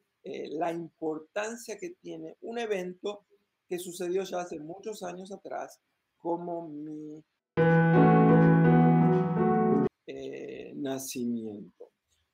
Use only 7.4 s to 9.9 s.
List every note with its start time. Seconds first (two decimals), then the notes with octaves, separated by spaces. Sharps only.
7.57 E3
7.93 A3 C#4 F#4
8.29 E3
8.64 B3 F#4
9.01 F#3
9.36 A3 F#4
9.72 C#3